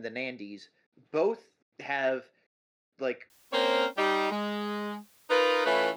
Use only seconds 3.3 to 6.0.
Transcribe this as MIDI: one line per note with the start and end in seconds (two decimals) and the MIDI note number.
3.52 3.85 58
3.52 3.85 60
3.52 3.85 61
3.52 3.85 70
3.52 3.85 72
3.52 3.85 73
3.97 4.30 55
3.97 4.30 63
3.97 4.30 67
4.30 4.96 56
5.29 5.61 63
5.29 5.61 65
5.29 5.61 70
5.29 5.61 71
5.65 5.89 52
5.65 5.89 57
5.65 5.89 61
5.65 5.89 64
5.65 5.89 65
5.65 5.89 71